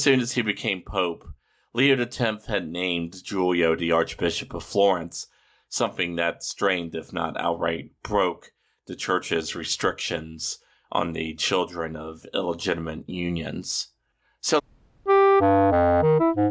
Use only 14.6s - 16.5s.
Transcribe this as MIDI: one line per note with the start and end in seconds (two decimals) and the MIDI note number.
15.08 15.37 67
15.41 15.70 43
15.72 15.99 41
16.02 16.18 51
16.20 16.30 64
16.37 16.47 44